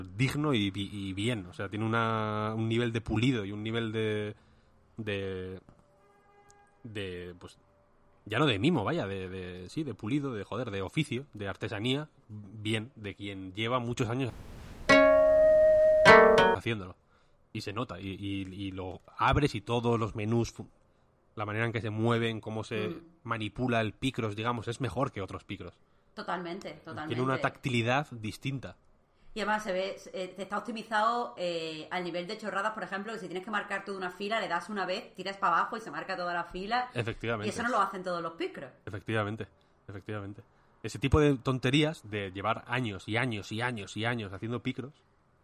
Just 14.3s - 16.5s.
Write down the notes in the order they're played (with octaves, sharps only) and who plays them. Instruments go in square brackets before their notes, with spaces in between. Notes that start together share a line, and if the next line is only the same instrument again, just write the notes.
[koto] C#4 C#5 [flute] D#5
[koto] G3 A3 A#3
F#3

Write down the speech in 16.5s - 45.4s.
haciéndolo. Y se nota, y, y- y lo abres y todos los menús, la manera en que se mueven, cómo se Mm. manipula el picros, digamos, es mejor que otros picros. Totalmente, totalmente. Tiene una tactilidad distinta. Y además se ve, eh, está optimizado eh, al nivel de chorradas, por ejemplo, que si tienes que marcar toda una fila, le das una vez, tiras para abajo y se marca toda la fila. Efectivamente. Y eso no lo hacen todos los picros. Efectivamente, efectivamente. Ese tipo de tonterías de llevar años y años y años y años haciendo picros,